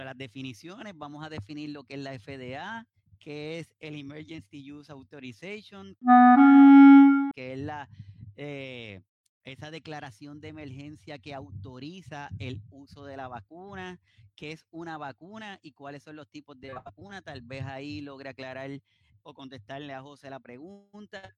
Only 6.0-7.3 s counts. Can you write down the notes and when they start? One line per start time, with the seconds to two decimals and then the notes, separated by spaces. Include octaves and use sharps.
6.04 B3
6.37 C#4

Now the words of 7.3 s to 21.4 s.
que es la eh, esa declaración de emergencia que autoriza el uso de la vacuna, qué es una vacuna y cuáles son los tipos de vacuna. Tal vez ahí logre aclarar o contestarle a José la pregunta,